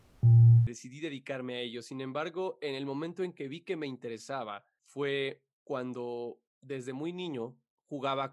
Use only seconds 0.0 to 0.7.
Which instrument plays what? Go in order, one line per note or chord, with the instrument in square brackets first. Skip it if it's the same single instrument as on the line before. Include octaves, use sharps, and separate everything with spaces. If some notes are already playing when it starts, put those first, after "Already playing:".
[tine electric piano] A#2